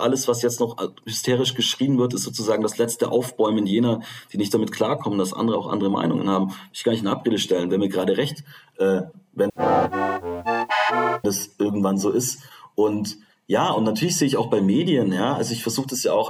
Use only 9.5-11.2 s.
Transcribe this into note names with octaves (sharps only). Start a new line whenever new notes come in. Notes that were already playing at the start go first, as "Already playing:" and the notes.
F#2 A2 D3 F3 B3 C4
G2 F#4
F2
A#2 A#3 A5
D#5 F#5 G#5 A5 B5 C6
B2 F4 A4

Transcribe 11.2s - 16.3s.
das irgendwann so ist. Und ja, und natürlich sehe ich auch bei Medien, ja, also ich versuche das ja auch